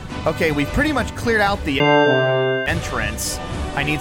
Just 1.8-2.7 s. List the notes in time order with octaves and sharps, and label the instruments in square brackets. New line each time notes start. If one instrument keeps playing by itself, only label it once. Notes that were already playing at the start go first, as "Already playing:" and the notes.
Already playing: [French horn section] D3 [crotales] G6 C7 F7
[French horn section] C3